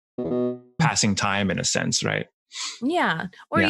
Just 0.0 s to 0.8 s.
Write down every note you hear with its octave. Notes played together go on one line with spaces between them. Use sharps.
B2
E2
B2